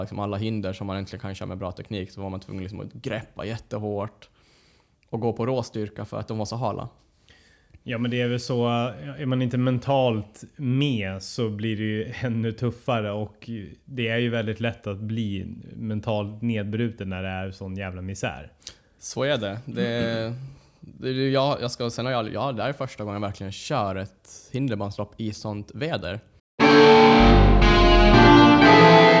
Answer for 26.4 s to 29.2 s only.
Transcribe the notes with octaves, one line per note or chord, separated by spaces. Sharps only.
A#2 D3 A4 C#5 G5
G1 F4
F1 G#3 F5
A#2 F3 C4 D4 G4
E3 F3 C4 G#4 A4 E5 G5